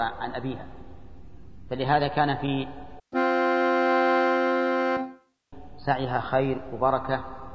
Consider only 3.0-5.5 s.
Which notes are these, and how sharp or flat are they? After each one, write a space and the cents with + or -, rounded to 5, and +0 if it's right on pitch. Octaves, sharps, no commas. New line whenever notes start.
C4 +0 F4 +5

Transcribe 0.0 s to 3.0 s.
عن أبيها. فلهذا كان في